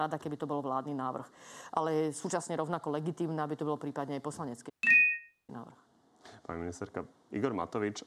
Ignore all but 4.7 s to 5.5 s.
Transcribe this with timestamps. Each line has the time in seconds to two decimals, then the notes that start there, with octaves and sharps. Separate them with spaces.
4.83 E7
4.87 A#6
4.90 D#7